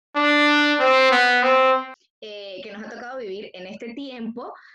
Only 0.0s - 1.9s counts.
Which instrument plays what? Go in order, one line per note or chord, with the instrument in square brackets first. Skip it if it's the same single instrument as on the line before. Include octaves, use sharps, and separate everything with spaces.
[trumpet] D4
C4
B3
C4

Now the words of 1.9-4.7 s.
eh, que nos ha tocado vivir en este tiempo,